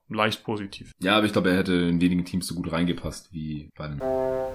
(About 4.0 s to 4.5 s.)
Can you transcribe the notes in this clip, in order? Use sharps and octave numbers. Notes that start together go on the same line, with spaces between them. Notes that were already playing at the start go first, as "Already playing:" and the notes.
C3